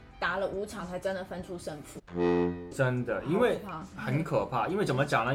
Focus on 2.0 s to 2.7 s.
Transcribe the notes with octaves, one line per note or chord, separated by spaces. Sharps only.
F2